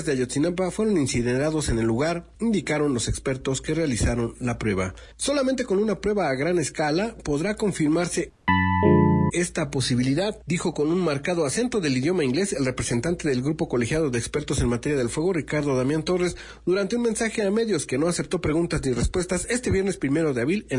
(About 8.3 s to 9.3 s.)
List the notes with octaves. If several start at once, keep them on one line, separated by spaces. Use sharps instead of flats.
F#2 A5 B5
D3 F3 G#3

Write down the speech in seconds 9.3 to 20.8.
esta posibilidad, dijo con un marcado acento del idioma inglés el representante del grupo colegiado de expertos en materia del fuego, Ricardo Damián Torres, durante un mensaje a medios que no aceptó preguntas ni respuestas este viernes primero de abril en